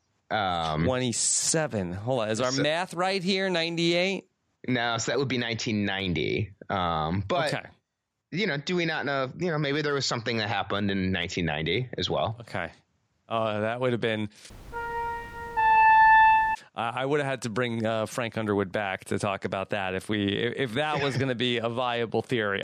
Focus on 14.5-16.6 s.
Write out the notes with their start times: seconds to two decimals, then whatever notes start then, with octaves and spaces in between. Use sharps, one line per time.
14.75 A#4
15.57 A5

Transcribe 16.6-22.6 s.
Uh, I would have had to bring uh, Frank Underwood back to talk about that if we if, if that was going to be a viable theory.